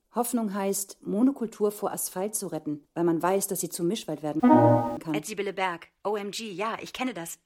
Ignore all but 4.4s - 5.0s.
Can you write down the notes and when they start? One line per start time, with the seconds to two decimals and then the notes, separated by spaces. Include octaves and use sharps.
4.43 B3
4.49 D#4
4.55 A#2